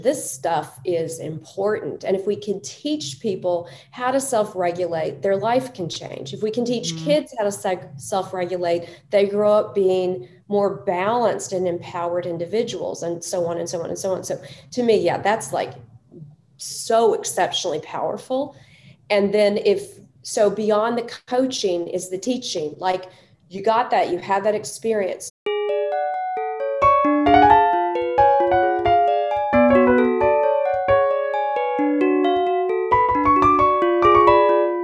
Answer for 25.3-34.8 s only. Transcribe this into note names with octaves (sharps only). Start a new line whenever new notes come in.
G#4
D5
F#5
F#5
A4
C#5
D5 C#6
D4
G#4 F5
F#5
G#5
F5 A5
F4
B4
C#5 G#5
F4
F#5
G#4
G#4 F5
D5
G#5
B3 D5
F#4 C#5
B4
A4
D5 A5
C#5
F#5
G#4 C#5
D5
G#5
B4
D4
F#4
F5
F#4
A4
B4 B5
B5
D4
C#6
F#4
D6
D5 C#6
F4
G#4 D6
C#6
D5 B5
F4